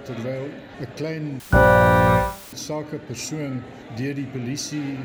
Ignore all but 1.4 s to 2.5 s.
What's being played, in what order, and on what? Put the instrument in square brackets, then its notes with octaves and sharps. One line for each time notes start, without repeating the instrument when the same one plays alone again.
[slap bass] A#1 G2 [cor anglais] G3 [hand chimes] C5 D5 F#6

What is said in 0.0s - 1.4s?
terwyl 'n klein